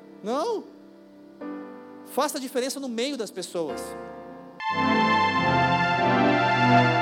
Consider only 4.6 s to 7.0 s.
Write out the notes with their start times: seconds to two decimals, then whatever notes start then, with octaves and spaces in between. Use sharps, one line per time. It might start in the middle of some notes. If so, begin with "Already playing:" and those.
Already playing: A5 C6
4.69 G2 E3 A3 C4
5.30 E2 C3 F3 C4 F5 A5
5.92 B2 G3 D4 F4 E5 G5
6.23 F5 A5
6.54 B2 B3 E4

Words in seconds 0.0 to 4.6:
não. Faça a diferença no meio das pessoas.